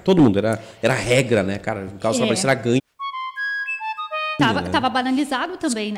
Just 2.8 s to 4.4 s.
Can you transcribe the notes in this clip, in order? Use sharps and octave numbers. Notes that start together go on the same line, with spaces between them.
C#6
C6
G#6
E7
A5
D#6
D#5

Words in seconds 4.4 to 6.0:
Tava, né? tava banalizado também, né?